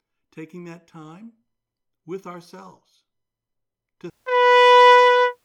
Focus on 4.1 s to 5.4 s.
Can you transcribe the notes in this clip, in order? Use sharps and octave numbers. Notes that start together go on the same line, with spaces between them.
B4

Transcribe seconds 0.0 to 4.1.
taking that time with ourselves to